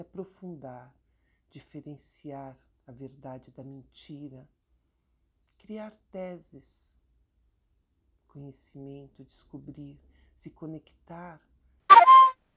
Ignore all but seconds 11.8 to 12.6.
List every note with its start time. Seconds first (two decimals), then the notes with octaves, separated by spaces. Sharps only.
11.90 D6
11.95 A#5
12.01 F5
12.06 C6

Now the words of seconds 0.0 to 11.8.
aprofundar, diferenciar a verdade da mentira, criar teses conhecimento, descobrir, se conectar